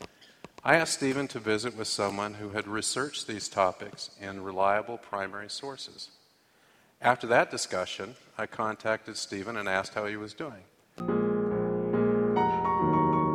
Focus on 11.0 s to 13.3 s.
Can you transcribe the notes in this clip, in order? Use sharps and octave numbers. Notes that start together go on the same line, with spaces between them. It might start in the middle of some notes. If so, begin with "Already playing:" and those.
Already playing: A#1 D#6
A#2 G#3
A#1
A#2 G#3
F1 F#5 A#5
A#5 C#6
D#2 D#3 F#3
A#5 C#6
C#6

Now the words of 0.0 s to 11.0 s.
I asked Stephen to visit with someone who had researched these topics in reliable primary sources. After that discussion, I contacted Stephen and asked how he was doing.